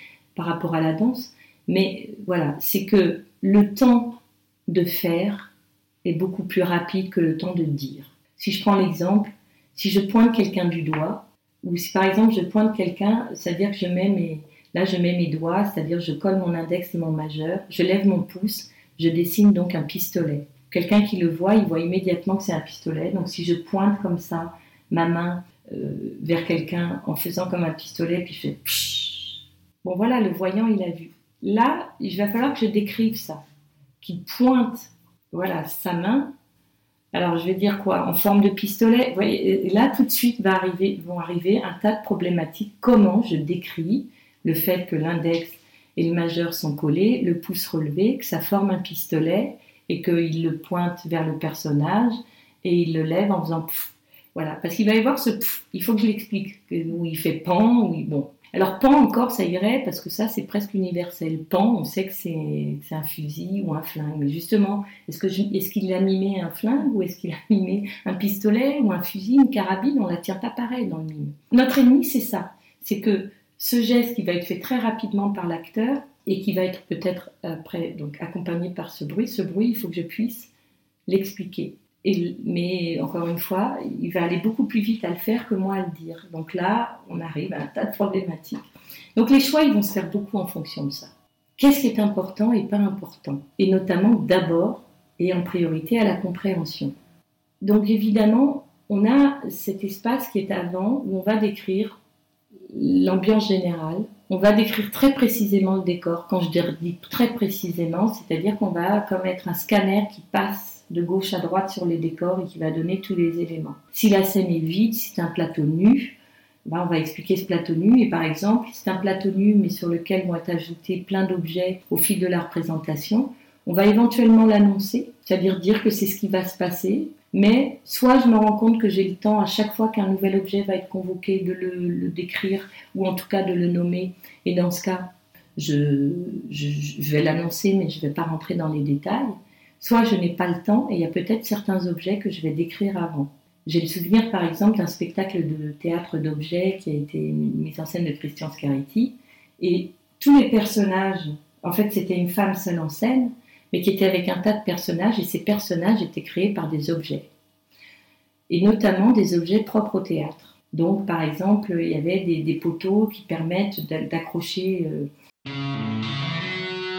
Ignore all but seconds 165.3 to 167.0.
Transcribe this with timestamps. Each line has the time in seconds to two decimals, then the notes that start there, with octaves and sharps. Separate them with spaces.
165.46 C#3
165.74 A2
166.02 C#3
166.21 E3
166.40 F#3